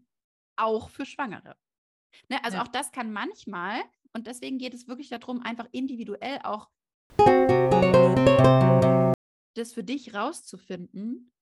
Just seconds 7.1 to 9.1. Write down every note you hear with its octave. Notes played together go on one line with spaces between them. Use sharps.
G#4
C4 F#4
C3 F#4
F#3 G#4
C#5
C3 C5
C4
C#5
C3
C5
F#3
C3